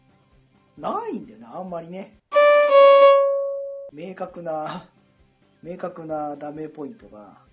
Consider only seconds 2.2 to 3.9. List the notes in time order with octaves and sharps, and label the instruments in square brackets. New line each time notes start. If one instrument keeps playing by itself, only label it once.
[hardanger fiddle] D5
C#5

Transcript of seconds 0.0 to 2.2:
ないんだよね、あんまりね。